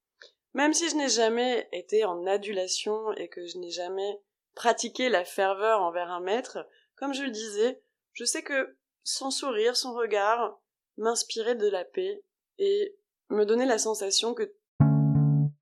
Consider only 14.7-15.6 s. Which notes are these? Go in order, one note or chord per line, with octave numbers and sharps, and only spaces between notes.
D3 A3 C#4
D3